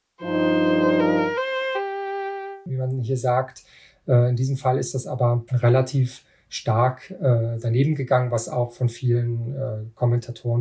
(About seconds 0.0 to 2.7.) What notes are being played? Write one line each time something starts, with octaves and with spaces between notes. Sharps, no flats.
G2 F3 D#4 C5
A#4
C5
G4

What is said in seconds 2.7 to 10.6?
wie man hier sagt. Äh, in diesem Fall ist das aber relativ stark äh, daneben gegangen, was auch von vielen äh, Kommentatoren